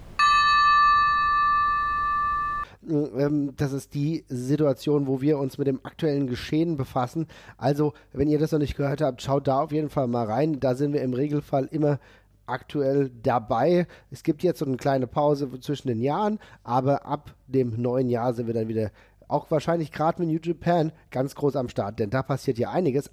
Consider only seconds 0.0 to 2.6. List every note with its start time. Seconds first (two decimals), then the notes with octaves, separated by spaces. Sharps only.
0.19 D6 A6